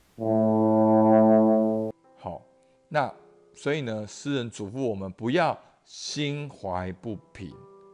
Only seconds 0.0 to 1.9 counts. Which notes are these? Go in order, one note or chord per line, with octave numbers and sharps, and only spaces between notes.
A2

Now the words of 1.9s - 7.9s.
好，那所以呢，诗人嘱咐我们不要心怀不平。